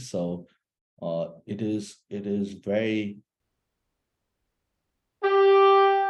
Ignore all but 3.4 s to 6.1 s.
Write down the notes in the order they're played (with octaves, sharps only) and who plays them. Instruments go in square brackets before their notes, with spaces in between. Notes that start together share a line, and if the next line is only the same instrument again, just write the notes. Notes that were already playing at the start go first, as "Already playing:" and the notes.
[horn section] G4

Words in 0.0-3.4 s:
So uh, it is it is very